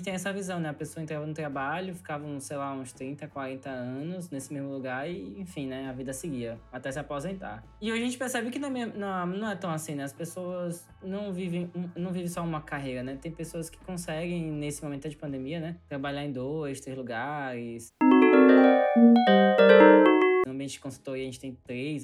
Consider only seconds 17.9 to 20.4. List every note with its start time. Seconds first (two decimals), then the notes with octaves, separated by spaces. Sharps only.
18.01 C4 D#4
18.11 F#4
18.22 F#4 A4
18.33 C4 A#4 D5
18.49 C5 D#5
18.57 G5
18.64 D5 F#5
18.96 A#3
19.16 F#5
19.27 G3 C5 D#5
19.58 G3 A#4 D5
19.69 A4 C5
19.80 D#4
20.06 F#4
20.22 F#4